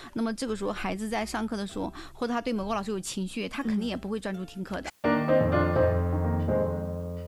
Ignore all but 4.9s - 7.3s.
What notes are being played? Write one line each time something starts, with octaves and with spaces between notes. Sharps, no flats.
D#3 A#3 D4
C4 D#4
F2
D4 F4
F2 C4 D#4
D#3
A#3
F2 G#3 C4